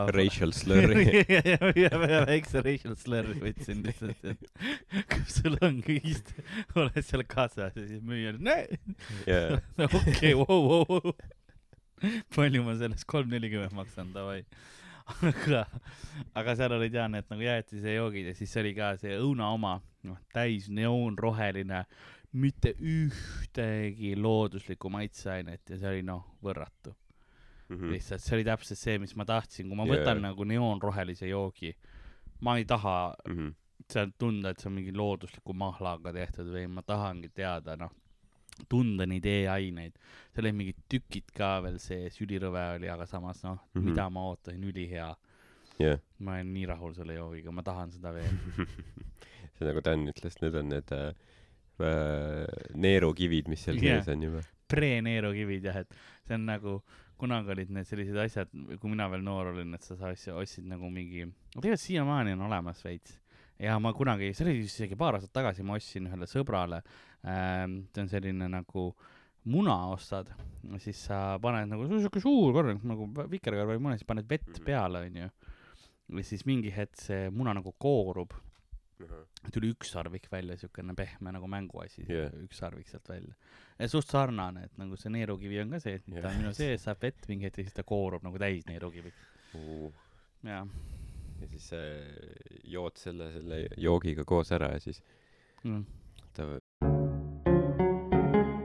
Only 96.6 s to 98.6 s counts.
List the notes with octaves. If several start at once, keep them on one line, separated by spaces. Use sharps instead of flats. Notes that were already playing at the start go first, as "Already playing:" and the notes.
D2 C#3
D2 C#3 F3
F#3
D2 C#3 F#3
G#3